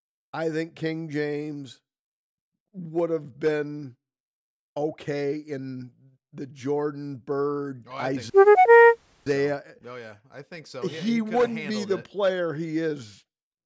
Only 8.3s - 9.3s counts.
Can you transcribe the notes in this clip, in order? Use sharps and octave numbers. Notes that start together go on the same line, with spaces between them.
G4
G#4
F#5
A#4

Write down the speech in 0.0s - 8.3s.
I think King James would have been okay in the Jordan Bird Oh, I think so.